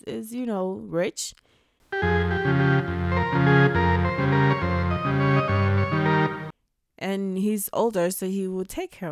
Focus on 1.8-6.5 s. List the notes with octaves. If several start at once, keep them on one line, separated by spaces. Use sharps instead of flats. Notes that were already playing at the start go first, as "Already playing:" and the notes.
G4
F2 G#4
G4
C#3 F3
G4
F2
C5
A#4
C#3 F3
G#4
F2 A#4
C5
C#3 G3
A#4
C#5
F2 C5
D#5
C#3 G3
C#5
D#5
G2 C#5
C#5
D#3 G3
A#4